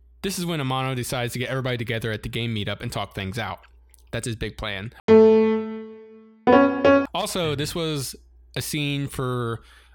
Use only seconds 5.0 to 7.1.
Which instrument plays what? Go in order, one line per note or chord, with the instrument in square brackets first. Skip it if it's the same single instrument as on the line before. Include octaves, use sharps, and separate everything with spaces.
[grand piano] A3
B3
C#4
C#4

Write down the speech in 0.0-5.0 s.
this is when amano decides to get everybody together at the game meetup and talk things out that's his big plan.